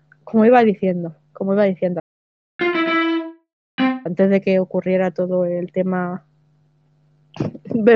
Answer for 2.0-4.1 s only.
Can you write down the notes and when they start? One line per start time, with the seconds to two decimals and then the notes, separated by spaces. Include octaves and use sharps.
2.61 F4
2.75 E4
2.87 E4
3.80 C4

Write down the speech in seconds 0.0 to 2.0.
como iba diciendo, como iba diciendo,